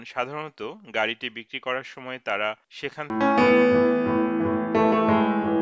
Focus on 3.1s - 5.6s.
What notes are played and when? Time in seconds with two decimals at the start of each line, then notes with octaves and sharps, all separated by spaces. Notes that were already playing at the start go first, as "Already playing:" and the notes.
Already playing: A2
3.21 C#4
3.38 A2 E3 B3
3.71 A2 E3
4.06 A2 E3
4.40 A2 E3
4.75 A2 E3 A3
4.92 A3
5.08 A2 E3 G#3
5.43 A2 E3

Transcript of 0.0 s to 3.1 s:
সাধারণত গাড়িটি বিক্রি করার সময় তারা সেখান